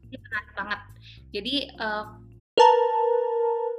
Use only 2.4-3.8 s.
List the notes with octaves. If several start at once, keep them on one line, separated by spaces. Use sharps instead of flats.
A#4 B4 A5 A#5